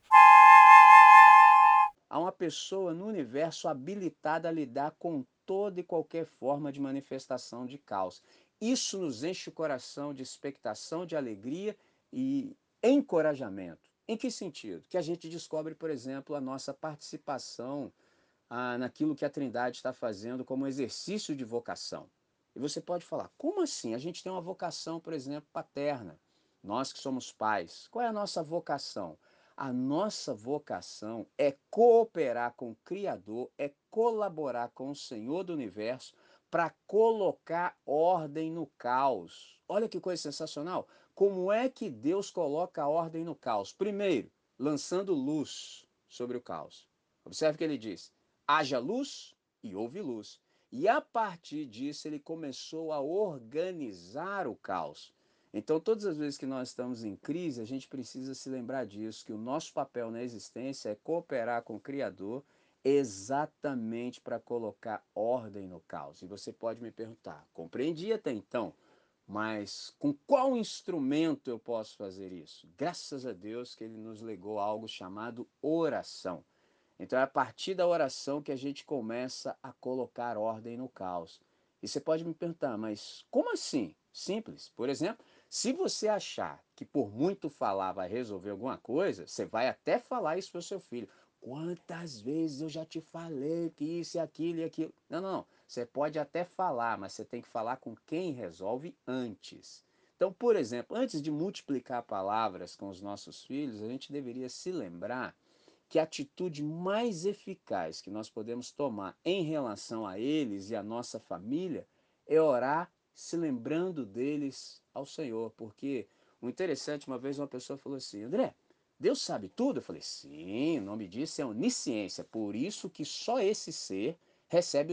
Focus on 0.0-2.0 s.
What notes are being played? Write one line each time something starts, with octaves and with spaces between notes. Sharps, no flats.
G#5 A5 C6